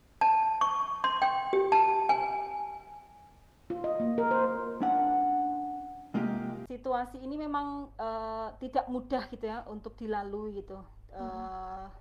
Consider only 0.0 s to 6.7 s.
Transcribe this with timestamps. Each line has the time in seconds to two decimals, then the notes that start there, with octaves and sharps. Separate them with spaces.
0.21 A5
0.61 C#6
1.04 C6
1.22 G5
1.53 G4
1.72 A5
2.09 G#5
3.70 F4
3.84 D#5
4.00 A#3
4.18 A#4
4.31 C5
4.82 C#4 D4 F#5
6.14 C3 G#3 A#3 F4 G4